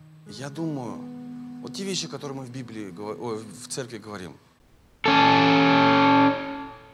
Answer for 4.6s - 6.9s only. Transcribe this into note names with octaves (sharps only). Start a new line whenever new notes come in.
C#4 A4